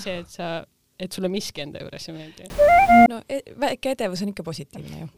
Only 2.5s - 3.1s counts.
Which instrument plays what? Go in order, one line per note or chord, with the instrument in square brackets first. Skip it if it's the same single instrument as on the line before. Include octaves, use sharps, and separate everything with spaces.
[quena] D5
F5
G5
[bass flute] A#3 [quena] F5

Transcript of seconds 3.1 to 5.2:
no e väike edevus on ikka positiivne ju.